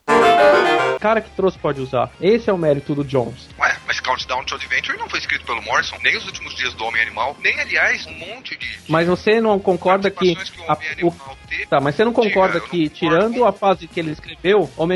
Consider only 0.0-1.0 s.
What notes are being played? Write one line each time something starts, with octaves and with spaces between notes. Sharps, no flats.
A#2 D3 G3 A3 A#3 A#4
E2 C3 A3 A4 F5
D#3 G#3 D4 D#4 G#4 D5
A#2 F3 G#3 B3 F4 F#4
D#3 F4
C3 A#4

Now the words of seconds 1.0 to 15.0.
cara que trouxe pode usar. Esse é o mérito do Jones. Ué, Countdown to Adventure não foi escrito pelo Morrison, nem os últimos dias do Homem Animal, nem, aliás, um monte de. de Mas você não concorda que, que o a- Homem o Animal teve. Tá, mas você não concorda Diga, que, não tirando a fase que ele escreveu, Homem